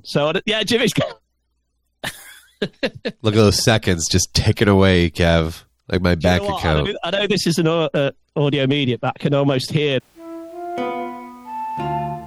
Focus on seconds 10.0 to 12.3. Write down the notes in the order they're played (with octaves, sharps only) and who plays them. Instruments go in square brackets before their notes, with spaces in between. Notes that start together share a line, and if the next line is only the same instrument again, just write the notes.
[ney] E4
F4
[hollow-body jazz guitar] B3
[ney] A5
[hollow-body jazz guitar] D2 F4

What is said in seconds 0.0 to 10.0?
So yeah, Jimmy's got Look at those seconds just ticking away, Kev. Like my You bank know account. I know, I know this is an uh, audio media, but I can almost hear